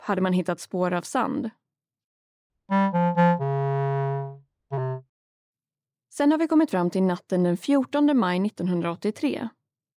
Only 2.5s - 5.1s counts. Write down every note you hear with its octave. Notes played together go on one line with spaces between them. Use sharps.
G3
F3
F3
C#3
C#3
C3